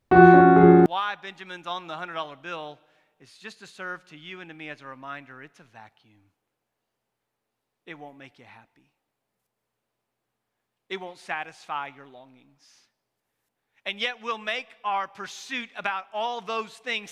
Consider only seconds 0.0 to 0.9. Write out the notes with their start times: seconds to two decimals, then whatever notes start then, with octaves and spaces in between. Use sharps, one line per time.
0.11 F3 F#4
0.34 C#4
0.56 F3 G#4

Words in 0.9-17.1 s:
why Benjamin's on the $100 bill. It's just to serve to you and to me as a reminder it's a vacuum. It won't make you happy, it won't satisfy your longings and yet we'll make our pursuit about all those things,